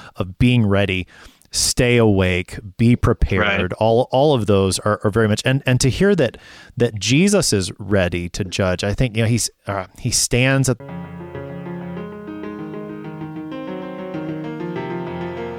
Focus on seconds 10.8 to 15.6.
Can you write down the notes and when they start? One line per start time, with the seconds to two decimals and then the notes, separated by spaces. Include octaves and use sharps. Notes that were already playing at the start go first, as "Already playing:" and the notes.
Already playing: C#3
10.89 F2
11.04 F2
11.20 F3
11.35 C#3
11.50 F2
11.65 F3
11.81 F2
11.97 G#3
12.12 G#3
12.27 D#4
12.43 G#3
12.59 D#3
12.73 G#3
12.89 D#4
13.04 D#3
13.21 D#3
13.36 D#3
13.51 C4
13.67 F#3
13.82 C4
13.98 F#3
14.14 D#3
14.28 D#3
14.44 A#3
14.60 F3
14.76 C3
14.90 F3
15.07 F2
15.21 F3
15.37 A#3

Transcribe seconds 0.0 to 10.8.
of being ready. Stay awake. Be prepared. Right. all all of those are, are very much and and to hear that that Jesus is ready to judge I think you know he's uh, he stands at